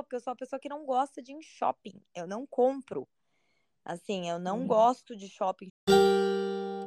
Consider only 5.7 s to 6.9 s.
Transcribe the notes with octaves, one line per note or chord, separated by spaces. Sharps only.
G3 A#4 G5